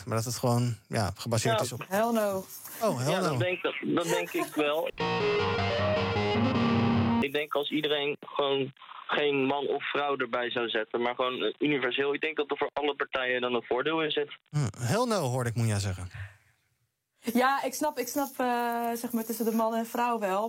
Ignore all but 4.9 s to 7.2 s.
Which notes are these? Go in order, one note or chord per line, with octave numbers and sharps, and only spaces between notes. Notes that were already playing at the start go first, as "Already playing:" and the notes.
F3 A#4
F3 G#4
G2 A#4
G2 F5
D5
G2 D#5
G2 A#4
G#2 G#4
G#2 A#3
C4
G3 A#3
G#2
G2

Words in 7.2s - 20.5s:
Ik denk als iedereen gewoon geen man of vrouw erbij zou zetten, maar gewoon universeel. Ik denk dat er voor alle partijen dan een voordeel in zit. Hm, Hell no, hoorde ik Moenja zeggen. Ja, ik snap, ik snap uh, zeg maar tussen de man en vrouw wel.